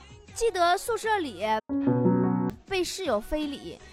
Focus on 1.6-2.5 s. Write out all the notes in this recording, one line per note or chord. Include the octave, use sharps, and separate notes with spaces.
C#4
B2
F#3
F#4